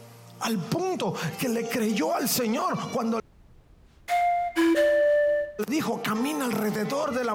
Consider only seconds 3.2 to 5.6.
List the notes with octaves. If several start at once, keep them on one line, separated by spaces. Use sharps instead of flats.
F5
E4
D5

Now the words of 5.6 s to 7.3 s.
le dijo, camina alrededor de la